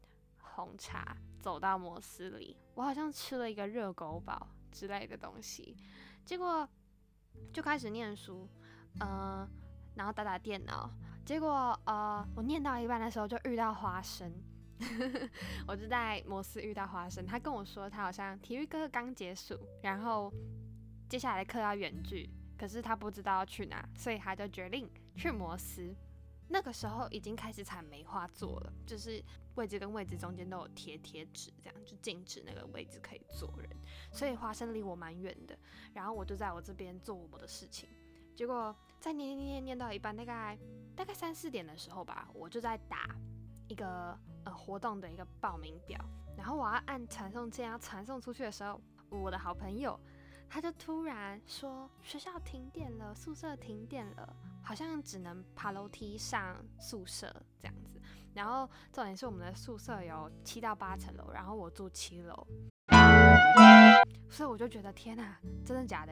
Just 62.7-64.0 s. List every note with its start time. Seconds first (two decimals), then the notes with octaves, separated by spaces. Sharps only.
62.92 E2 A3 F#5 B5
63.57 A3 B4 F5 G5 B5 E6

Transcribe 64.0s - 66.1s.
所以我就觉得天哪，真的假的？